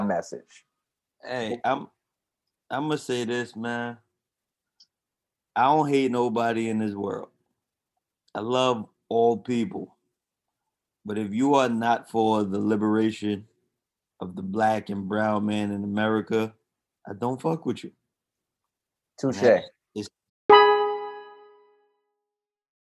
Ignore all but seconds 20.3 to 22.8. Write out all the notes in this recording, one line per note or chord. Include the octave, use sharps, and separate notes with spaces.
G#4 B5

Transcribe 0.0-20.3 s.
message. Hey, I'm I'm gonna say this, man. I don't hate nobody in this world. I love all people. But if you are not for the liberation of the black and brown man in America, I don't fuck with you. Touche. It's